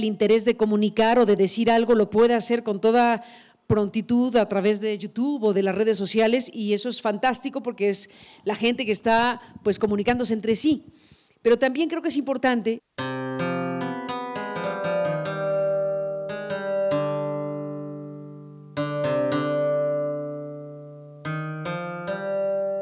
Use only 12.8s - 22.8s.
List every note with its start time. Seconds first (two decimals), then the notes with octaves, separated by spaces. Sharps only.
12.98 C3
13.39 F3
13.81 B3
14.08 B3
14.35 G#3
14.56 F3
14.64 G3
14.84 F3
15.05 D#3
15.25 G3
16.29 G#3
16.50 G3
16.91 D3
18.77 D3
19.04 C3
19.32 D3
21.25 D#3
21.65 F3
22.07 G3